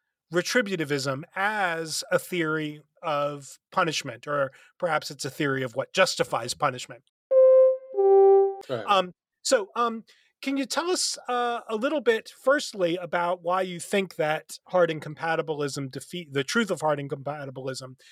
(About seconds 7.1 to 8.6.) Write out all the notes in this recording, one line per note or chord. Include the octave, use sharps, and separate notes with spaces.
C5
G4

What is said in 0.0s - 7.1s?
retributivism as a theory of punishment, or perhaps it's a theory of what justifies punishment.